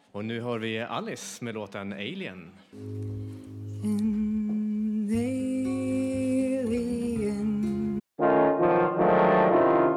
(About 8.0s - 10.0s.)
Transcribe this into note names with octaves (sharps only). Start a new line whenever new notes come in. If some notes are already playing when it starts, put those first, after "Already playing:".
D#3 A3 C#4 D#4 F4
B2 D#3 F3 F#3 F4
D#3 F3 F#3 G#3 A3 D4
C3 D#3 C#4 E4 F4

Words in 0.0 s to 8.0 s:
Och nu hör vi Alice med låten Alien. En alien,